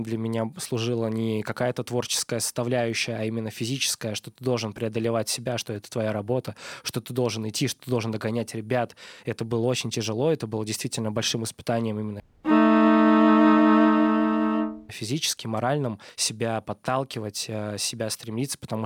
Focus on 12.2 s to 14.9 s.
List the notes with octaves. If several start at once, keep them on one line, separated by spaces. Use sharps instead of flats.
A3 D#4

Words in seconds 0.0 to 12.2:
для меня служила не какая-то творческая составляющая, а именно физическая, что ты должен преодолевать себя, что это твоя работа, что ты должен идти, что ты должен догонять ребят. Это было очень тяжело, это было действительно большим испытанием именно